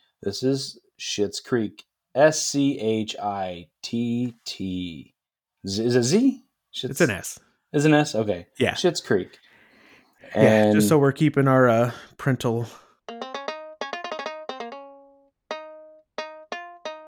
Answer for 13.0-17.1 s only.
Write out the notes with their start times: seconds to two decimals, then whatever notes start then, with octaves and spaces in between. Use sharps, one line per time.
13.08 A#3
13.21 C4
13.34 C#4
13.48 D#4
13.81 C#4
13.93 F4
14.04 F4
14.12 D#4
14.19 C#4
14.26 D#4
14.49 C4
14.60 A#3
14.72 C#4
15.51 D#4
16.18 D#4
16.52 F4
16.85 D#4